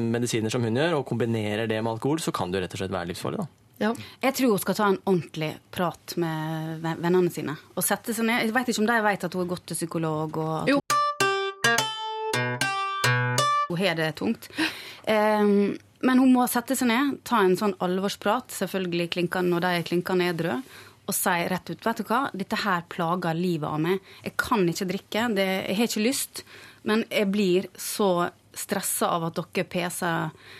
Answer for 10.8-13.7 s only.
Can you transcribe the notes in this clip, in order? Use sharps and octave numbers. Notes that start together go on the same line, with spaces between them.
D5
G4
A#3
A4
B2
G4
B2
D5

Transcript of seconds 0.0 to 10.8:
medisiner som hun gjør, og kombinerer det med alkohol, så kan det rett og slett være livsfarlig. da. Ja. Jeg tror hun skal ta en ordentlig prat med vennene sine. Og sette seg ned. Jeg vet ikke om de vet at hun har gått til psykolog og at Jo.